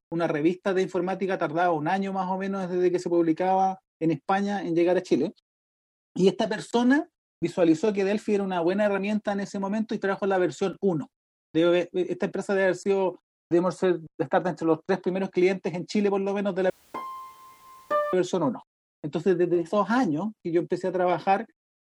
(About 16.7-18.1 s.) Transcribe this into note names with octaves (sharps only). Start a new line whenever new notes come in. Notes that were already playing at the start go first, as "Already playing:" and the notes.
C6
D5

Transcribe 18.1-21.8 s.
versión 1. Entonces, desde esos años que yo empecé a trabajar